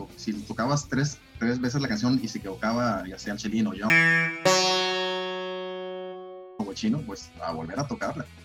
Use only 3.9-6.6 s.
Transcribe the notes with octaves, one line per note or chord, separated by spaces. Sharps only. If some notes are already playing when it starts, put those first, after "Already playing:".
Already playing: E3
F#3